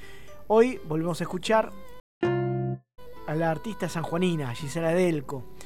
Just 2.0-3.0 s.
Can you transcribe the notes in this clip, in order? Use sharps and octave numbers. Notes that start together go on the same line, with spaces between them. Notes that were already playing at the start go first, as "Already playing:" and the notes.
C2 F#2 F4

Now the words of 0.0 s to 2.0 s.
Hoy volvemos a escuchar